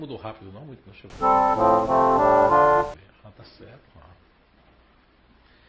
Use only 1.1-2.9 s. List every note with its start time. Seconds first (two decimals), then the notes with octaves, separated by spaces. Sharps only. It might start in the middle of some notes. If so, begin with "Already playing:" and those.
1.21 G3 C4 A4
1.53 A2 F3 C4
1.85 C3 F3 A3 C4
2.16 A2 G3 D4
2.48 D3 F3 D4 F4